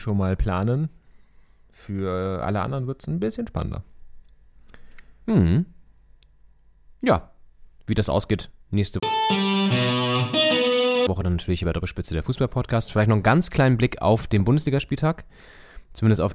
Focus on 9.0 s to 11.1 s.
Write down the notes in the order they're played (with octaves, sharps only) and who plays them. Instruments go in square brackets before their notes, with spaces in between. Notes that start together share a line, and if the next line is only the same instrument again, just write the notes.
[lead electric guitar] A4
G3
B2
D#4
B3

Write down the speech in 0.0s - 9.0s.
schon mal planen. Für alle anderen wird es ein bisschen spannender. Mhm. Ja, wie das ausgeht, nächste